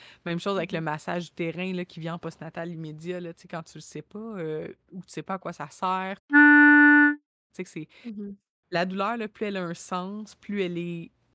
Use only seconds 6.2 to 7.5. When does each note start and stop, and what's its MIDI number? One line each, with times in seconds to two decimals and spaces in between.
6.32 7.08 62